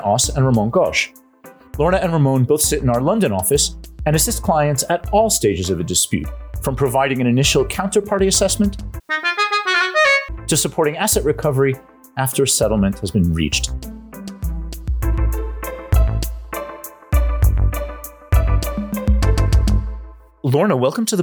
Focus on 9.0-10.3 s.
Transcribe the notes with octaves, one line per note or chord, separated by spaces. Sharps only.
D#4
F4
G#4
G#4
F#4
F4
F#4
D#5
C#5